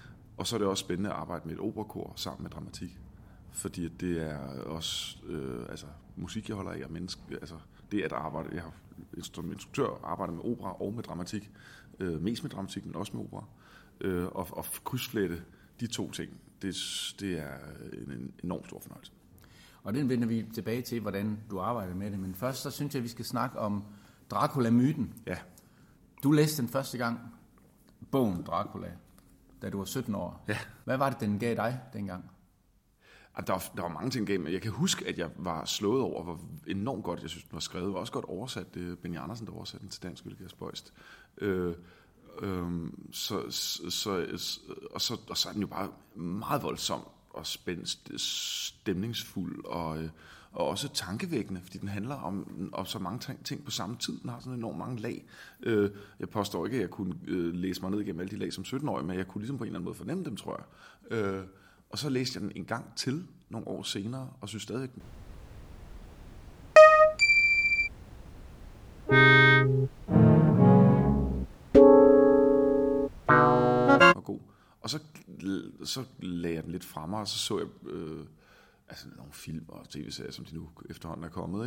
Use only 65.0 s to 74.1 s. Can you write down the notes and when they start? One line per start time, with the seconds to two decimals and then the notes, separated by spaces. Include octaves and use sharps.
66.76 D#5
67.19 D7
69.09 C3 D#4 G#4
70.11 F2 A#2 D#3 F3 A3
70.55 A#2 C#3 F#3 G#3 B3 C#4
70.99 C2
71.75 C4 D4 G#4 A4 C#5
73.29 B2 D3 D#4
73.87 C#4
74.00 F3 C#4 C5 C#5 F6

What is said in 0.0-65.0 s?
Og så er det også spændende at arbejde med et operakor sammen med dramatik. Fordi det er også øh, altså, musik, jeg holder af, og menneske, altså, det at arbejde, jeg har som instruktør arbejdet med opera og med dramatik, øh, mest med dramatik, men også med opera, øh, og, og krydsflette de to ting, det, det er en, en enorm stor fornøjelse. Og den vender vi tilbage til, hvordan du arbejder med det. Men først så synes jeg, at vi skal snakke om Dracula-myten. Ja, Du læste den første gang, bogen Dracula, da du var 17 år. Ja. Hvad var det, den gav dig dengang? Og der var, der var mange ting gennem. Jeg kan huske, at jeg var slået over, hvor enormt godt, jeg synes, den var skrevet. Det var også godt oversat. Det Benny Andersen, der oversatte den til dansk, hvilket er spøjst. Øh, øh, så, så, så, og, så, og så er den jo bare meget voldsom og spændst, stemningsfuld og, øh, og også tankevækkende, fordi den handler om, om så mange ting, ting på samme tid. Den har sådan enormt mange lag. Øh, jeg påstår ikke, at jeg kunne øh, læse mig ned igennem alle de lag som 17-årig, men jeg kunne ligesom på en eller anden måde fornemme dem, tror jeg. Øh, og så læste jeg den en gang til, nogle år senere, og synes stadigvæk, den